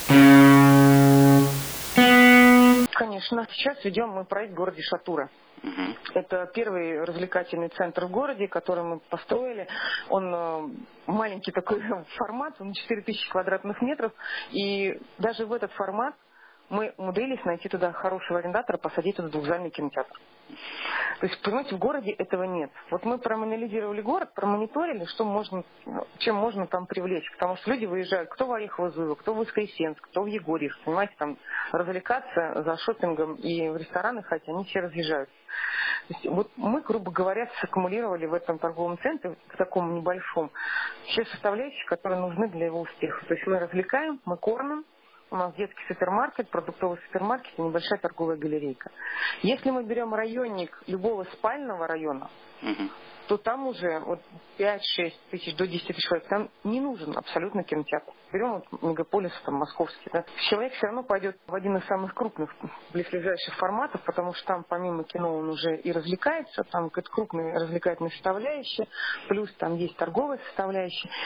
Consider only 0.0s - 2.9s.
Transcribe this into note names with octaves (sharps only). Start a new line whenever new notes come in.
C#3
B3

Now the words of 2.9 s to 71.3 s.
Конечно. Сейчас ведем мы проект в городе Шатура. Угу. Это первый развлекательный центр в городе, который мы построили. Он э, маленький такой формат, он 4000 квадратных метров. И даже в этот формат мы умудрились найти туда хорошего арендатора, посадить туда двухзальный кинотеатр. То есть, понимаете, в городе этого нет. Вот мы проанализировали город, промониторили, что можно, чем можно там привлечь. Потому что люди выезжают, кто в Орехово-Зуево, кто в Воскресенск, кто в Егорьев, понимаете, там развлекаться за шопингом и в рестораны ходить, они все разъезжаются. То есть, вот мы, грубо говоря, саккумулировали в этом торговом центре, к такому небольшому, все составляющие, которые нужны для его успеха. То есть мы развлекаем, мы кормим, у нас детский супермаркет, продуктовый супермаркет и небольшая торговая галерейка. Если мы берем районник любого спального района, угу то там уже вот 5-6 тысяч до 10 тысяч человек, там не нужен абсолютно кинотеатр. Берем вот мегаполис там московский, да. Человек все равно пойдет в один из самых крупных близлежащих форматов, потому что там помимо кино он уже и развлекается, там какая-то крупная развлекательная составляющая, плюс там есть торговая составляющая,